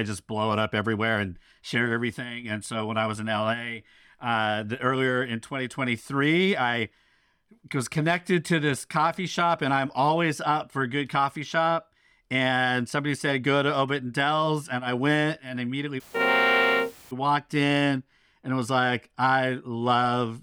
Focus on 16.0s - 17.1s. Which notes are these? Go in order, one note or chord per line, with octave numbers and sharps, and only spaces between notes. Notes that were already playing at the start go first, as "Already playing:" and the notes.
C3 F#3 A#3 C4 A#4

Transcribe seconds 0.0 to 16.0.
just blow it up everywhere and share everything. And so when I was in LA uh, the, earlier in 2023, I was connected to this coffee shop, and I'm always up for a good coffee shop. And somebody said, go to Obet and Dels. And I went and immediately